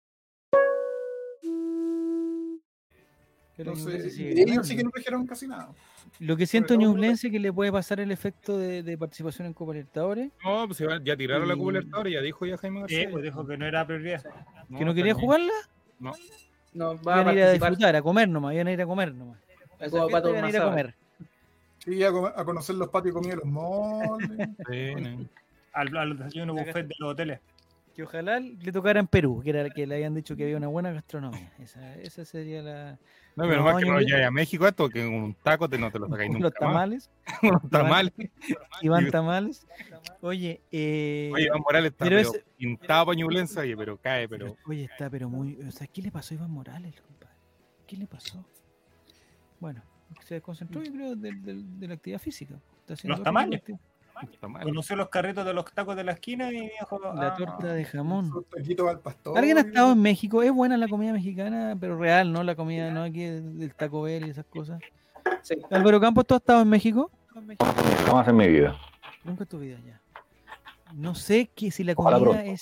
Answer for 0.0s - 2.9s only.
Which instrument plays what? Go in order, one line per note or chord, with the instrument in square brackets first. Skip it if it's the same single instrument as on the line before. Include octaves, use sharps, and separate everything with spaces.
[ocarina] B4 [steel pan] C#5
[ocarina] E4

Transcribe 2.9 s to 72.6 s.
Entonces, y ellos sí que no trajeron casi nada. Lo que siento Ñublense es que le puede pasar el efecto de, de participación en Copa Libertadores, No, pues ya- tiraron la Copa Libertadores, ya dijo ya Jaime Sí, García. pues dijo que no era prioridad. que no quería jugarla, No, No, va a iban a ir a disfrutar, a comer nomás, iban a ir a comer nomás. Pato iban a ir a comer. Sí, a, co- a conocer los patios de los moldes. sí, no. Al, al desayuno buffet de los hoteles. Que ojalá le tocara en Perú, que era que le habían dicho que había una buena gastronomía. Esa, esa sería la. No, pero No, más que no vayas a México esto, que un taco te, no te lo sacáis nunca Los más. tamales. Unos tamales. Iván Tamales. Oye, eh, Oye, Iván Morales está pero pero ese- pintado pañulense, oye, pero cae, pero... oye, está pero muy. O sea, ¿qué le pasó a Iván Morales, compadre? ¿Qué le pasó? Bueno, se desconcentró, yo creo, de, de- de la actividad física. Está haciendo Los Tamales. Conoció los carritos de los tacos de la esquina y dijo. La ah, torta de jamón. Al pastor. ¿Alguien ha estado en México? Es buena la comida mexicana, pero real, ¿no? La comida, no aquí del Taco Bell y esas cosas. Sí. Álvaro Campos, ¿tú has estado en México? Jamás en mi vida. Nunca en tu vida ya. No sé que si la Ojalá comida pronto, es.